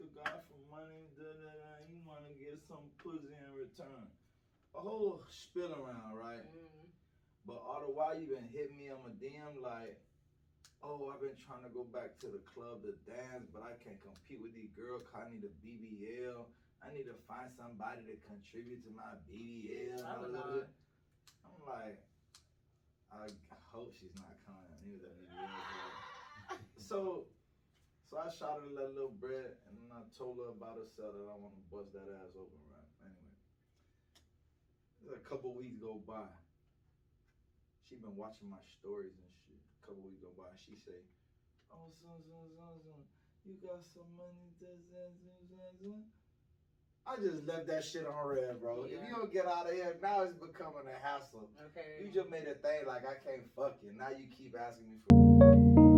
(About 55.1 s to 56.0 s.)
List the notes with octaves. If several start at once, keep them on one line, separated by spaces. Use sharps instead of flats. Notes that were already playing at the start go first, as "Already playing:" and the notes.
Already playing: E2 C#3 G3 A#3
C#5
D#4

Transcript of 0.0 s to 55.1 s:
a guy for money, da da da, you want to get some pussy in return? A whole spill around, right? hmm But all the while you been hitting me on my DM like, oh, I've been trying to go back to the club to dance, but I can't compete with these girls I need a BBL. I need to find somebody to contribute to my BBL. Blah, I'm like, I hope she's not coming me with that BBL. so, so I shot her that little bread, and then I told her about herself that I want to bust that ass open, right? Anyway, a couple weeks go by. She been watching my stories and shit. A couple weeks go by, she say, "Oh, son, son, son, son, you got some money?" da, da, da, da, da." I just left that shit on read, bro. If you don't get out of here, now it's becoming a hassle. Okay. You just made a thing like I can't fuck you. Now you keep asking me for